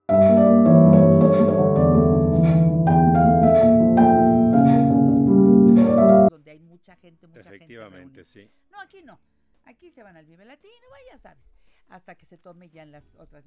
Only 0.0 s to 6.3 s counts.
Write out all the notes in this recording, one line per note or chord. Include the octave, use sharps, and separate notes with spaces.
G2 E5
A#3
D5
A#3
E3 C#5
G2
C#5
G2
A3 C#5
A3
C#5
D3
E2 D5
A3
D3
E3
E3
E3
E2 G5
A3
F5
A3
A3 E5
A#2
F3
A3 G5
A#2
A#2
C#3 F5
A#3
C#3
C#3
G3
A#3
A#2
C#5
A#3 D5
G3 E5
F5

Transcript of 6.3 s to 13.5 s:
donde hay mucha gente, mucha gente. Efectivamente, sí. No, aquí no. Aquí se van al Vive Latino, ya sabes, hasta que se tome ya las otras